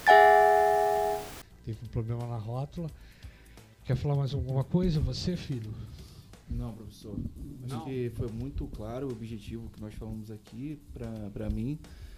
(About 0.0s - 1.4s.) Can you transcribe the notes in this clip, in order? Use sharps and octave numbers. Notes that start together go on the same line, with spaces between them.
G#4 E5 F#5 G#5 A6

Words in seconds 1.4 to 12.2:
teve um problema na rótula. Quer falar mais alguma coisa, você, filho? Não, professor. Acho Não. que foi muito claro o objetivo que nós falamos aqui para mim.